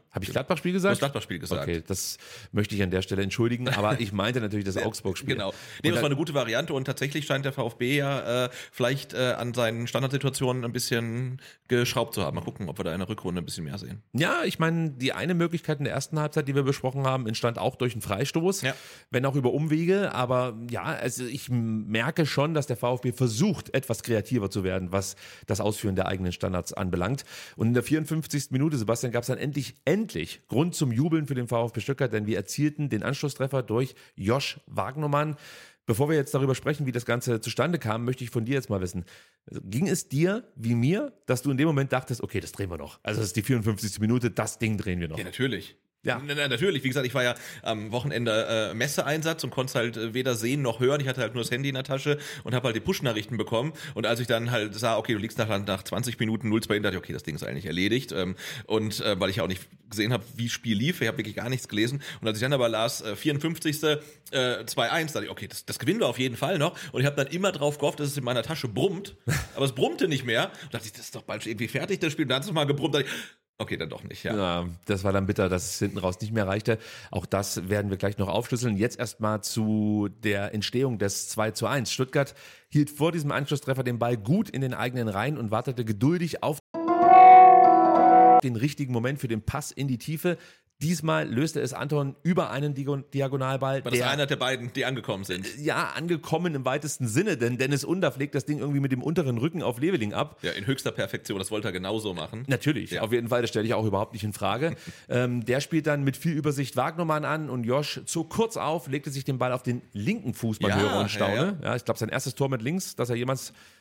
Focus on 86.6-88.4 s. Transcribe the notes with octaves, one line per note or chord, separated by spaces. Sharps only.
E4
F4
B2 F#3 F#4
F4
E4
D#4
B2 F#3 E4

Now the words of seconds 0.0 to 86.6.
Habe ich Gladbach-Spiel gesagt? Du hast Gladbach-Spiel gesagt. Okay, das möchte ich an der Stelle entschuldigen, aber ich meinte natürlich das Augsburg-Spiel. Genau. Nee, das da- war eine gute Variante und tatsächlich scheint der VfB ja äh, vielleicht äh, an seinen Standardsituationen ein bisschen geschraubt zu haben. Mal gucken, ob wir da in der Rückrunde ein bisschen mehr sehen. Ja, ich meine, die eine Möglichkeit in der ersten Halbzeit, die wir besprochen haben, entstand auch durch einen Freistoß, Ja. wenn auch über Umwege. Aber ja, also ich merke schon, dass der VfB versucht, etwas kreativer zu werden, was das Ausführen der eigenen Standards anbelangt. Und in der 54. Minute, Sebastian, gab es dann endlich, endlich Grund zum Jubeln für den VfB Stuttgart, denn wir erzielten den Anschlusstreffer durch Josh Wagnermann. Bevor wir jetzt darüber sprechen, wie das Ganze zustande kam, möchte ich von dir jetzt mal wissen. Also, ging es dir wie mir, dass du in dem Moment dachtest, okay, das drehen wir noch. Also das ist die 54. Minute, das Ding drehen wir noch. Ja, natürlich. Ja. Na, na, natürlich. Wie gesagt, ich war ja am Wochenende äh, Messeeinsatz und konnte halt äh, weder sehen noch hören. Ich hatte halt nur das Handy in der Tasche und habe halt die Push-Nachrichten bekommen. Und als ich dann halt sah, okay, du liegst nach, nach 20 Minuten 0 2 dachte ich, okay, das Ding ist eigentlich erledigt. Ähm, und äh, weil ich ja auch nicht gesehen habe, wie das Spiel lief, ich habe wirklich gar nichts gelesen. Und als ich dann aber las, äh, 54. Äh, 2-1, dachte ich, okay, das, das gewinnen wir auf jeden Fall noch. Und ich habe dann immer drauf gehofft, dass es in meiner Tasche brummt. aber es brummte nicht mehr. Und dachte ich, das ist doch bald irgendwie fertig, das Spiel. Und dann hat es mal gebrummt. Dachte ich, okay, dann doch nicht, ja. Ja, das war dann bitter, dass es hinten raus nicht mehr reichte. Auch das werden wir gleich noch aufschlüsseln. Jetzt erstmal zu der Entstehung des 2 zu 1. Stuttgart hielt vor diesem Anschlusstreffer den Ball gut in den eigenen Reihen und wartete geduldig auf